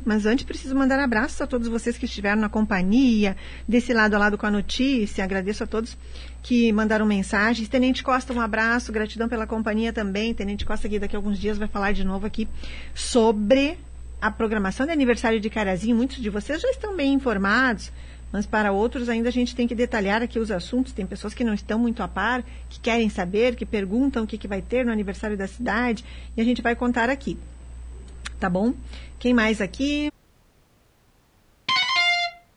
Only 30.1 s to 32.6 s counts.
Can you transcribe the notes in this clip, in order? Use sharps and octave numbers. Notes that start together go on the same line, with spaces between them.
C6
F#5
B5
C6
F5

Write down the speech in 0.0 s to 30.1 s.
Mas antes preciso mandar abraços a todos vocês que estiveram na companhia, desse lado a lado com a notícia. Agradeço a todos que mandaram mensagens. Tenente Costa, um abraço, gratidão pela companhia também. Tenente Costa, que daqui a alguns dias vai falar de novo aqui sobre a programação de aniversário de Carazinho, muitos de vocês já estão bem informados, mas para outros ainda a gente tem que detalhar aqui os assuntos. Tem pessoas que não estão muito a par, que querem saber, que perguntam o que, que vai ter no aniversário da cidade, e a gente vai contar aqui. Tá bom? Quem mais aqui?